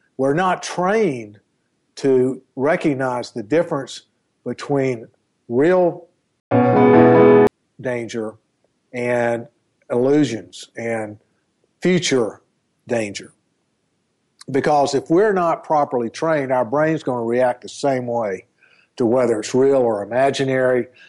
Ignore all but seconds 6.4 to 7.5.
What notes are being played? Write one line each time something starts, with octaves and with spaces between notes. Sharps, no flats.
B2 C#4
G#3 B3
B2 E4
G#3 B3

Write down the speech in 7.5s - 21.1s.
danger and illusions and future danger. Because if we're not properly trained, our brain's going to react the same way to whether it's real or imaginary.